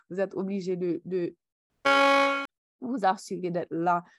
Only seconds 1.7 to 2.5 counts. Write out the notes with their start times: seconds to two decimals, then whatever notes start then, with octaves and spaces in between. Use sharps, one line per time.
1.86 C#4